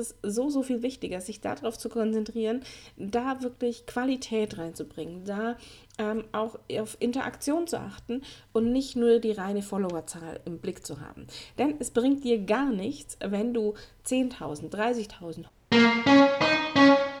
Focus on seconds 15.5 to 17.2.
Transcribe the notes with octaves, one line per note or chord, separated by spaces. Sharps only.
A#3
C#4
D#4
C#4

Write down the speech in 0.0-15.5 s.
es so, so viel wichtiger, sich darauf zu konzentrieren, da wirklich Qualität reinzubringen, da ähm, auch auf Interaktion zu achten und nicht nur die reine Followerzahl im Blick zu haben. Denn es bringt dir gar nichts, wenn du 10.000, 30.000,